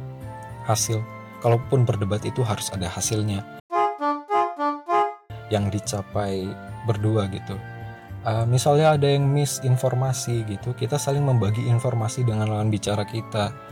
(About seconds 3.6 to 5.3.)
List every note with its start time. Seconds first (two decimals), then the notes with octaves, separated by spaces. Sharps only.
3.72 F4 G#4
4.01 D4
4.30 F4 G#4
4.59 D4
4.88 F4 G#4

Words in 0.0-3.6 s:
Hasil. Kalaupun berdebat itu harus ada hasilnya